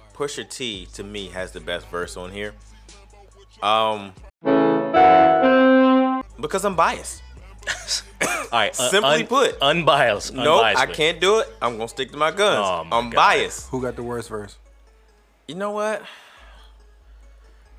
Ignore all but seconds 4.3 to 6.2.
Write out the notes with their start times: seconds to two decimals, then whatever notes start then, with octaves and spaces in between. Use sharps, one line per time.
4.45 C#3 E3 A3 C#4
4.94 F#2 E3 E4 F#5
5.43 C4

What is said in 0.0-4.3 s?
Pusha T to me has the best verse on here. Um,